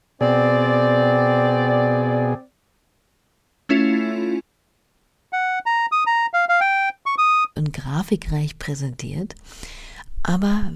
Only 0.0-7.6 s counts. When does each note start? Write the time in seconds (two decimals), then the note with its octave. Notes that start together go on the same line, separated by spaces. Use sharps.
0.21 B2 C4 G#4 D5
3.69 A3 C#4 E4 F4
5.33 F#5
5.66 A#5
5.92 D#6
6.07 A#5
6.33 F5
6.49 F5
6.61 G5
7.06 C#6
7.18 D#6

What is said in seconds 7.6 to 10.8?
und grafikreich präsentiert. Aber